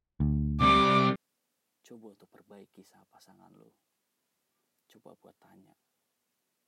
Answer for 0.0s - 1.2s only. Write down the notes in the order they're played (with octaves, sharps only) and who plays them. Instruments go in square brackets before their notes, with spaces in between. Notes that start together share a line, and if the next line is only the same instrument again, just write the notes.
[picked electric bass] D2
[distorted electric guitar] C2 G3 [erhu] D6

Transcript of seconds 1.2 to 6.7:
coba untuk perbaiki sama pasangan lu. Coba buat tanya